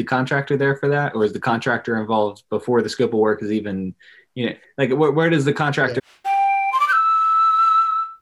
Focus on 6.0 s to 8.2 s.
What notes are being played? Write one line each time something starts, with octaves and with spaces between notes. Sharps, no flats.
G5
C6
D6
G6
E6